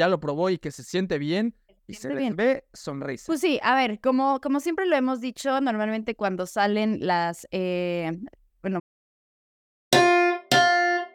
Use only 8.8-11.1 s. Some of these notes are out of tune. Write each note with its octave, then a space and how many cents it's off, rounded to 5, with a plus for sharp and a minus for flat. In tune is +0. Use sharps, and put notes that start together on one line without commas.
F4 +10
F4 +10